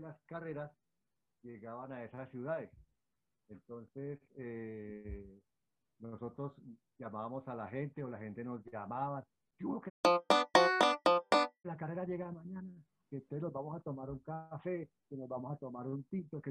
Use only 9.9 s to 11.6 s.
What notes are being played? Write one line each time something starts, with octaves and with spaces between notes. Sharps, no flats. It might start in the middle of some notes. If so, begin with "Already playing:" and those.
F3
B3 D4
F3 F#4
B3 D4
F3
B3 D4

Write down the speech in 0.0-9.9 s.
las carreras llegaban a esas ciudades. Entonces, eh, nosotros llamábamos a la gente o la gente nos llamaba, yo que